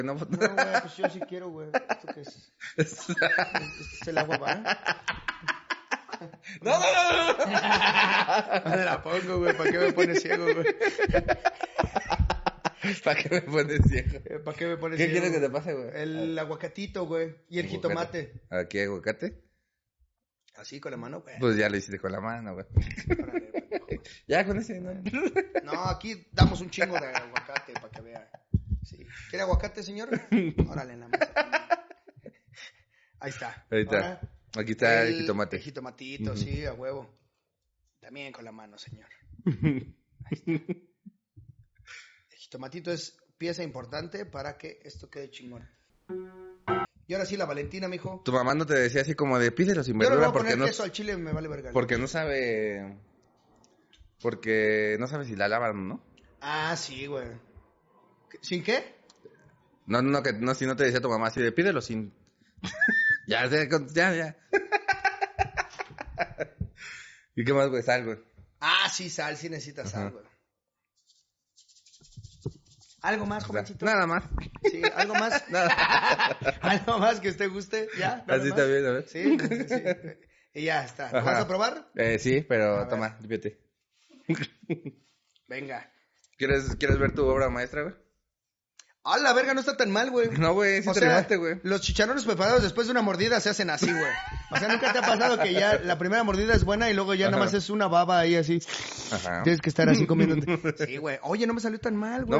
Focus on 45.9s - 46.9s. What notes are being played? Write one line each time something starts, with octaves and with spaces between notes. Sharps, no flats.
F#3
C2 F#3 F4 G5 E6